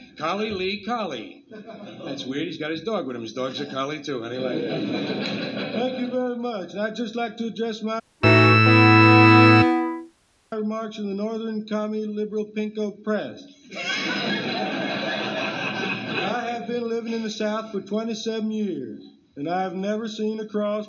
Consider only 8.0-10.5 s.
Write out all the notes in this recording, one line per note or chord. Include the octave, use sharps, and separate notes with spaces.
A2 E3 D#4 F#4 E6
B3 E4